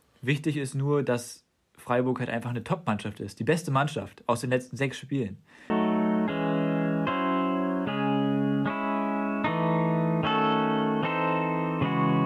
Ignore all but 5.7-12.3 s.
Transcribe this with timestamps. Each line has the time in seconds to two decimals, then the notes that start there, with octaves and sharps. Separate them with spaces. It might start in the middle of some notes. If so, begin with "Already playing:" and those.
Already playing: F#3 A3 D#4 F#4 A4
6.28 E3 G#3 C#4 G#4
7.07 F#3 C#4 E4 C5
7.87 C#3 G#3 C#4 G#4
8.66 G#3 C#4 E4
9.44 E3 A3 D#4
10.23 D#3 A3 C#4 F#4 A4
11.03 E3 C4 D#4 A4 C5
11.81 C#3 E3 G#3 C#4 F#4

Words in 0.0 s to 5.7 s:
wichtig ist nur, dass Freiburg halt einfach eine Top-Mannschaft ist, die beste Mannschaft aus den letzten sechs Spielen.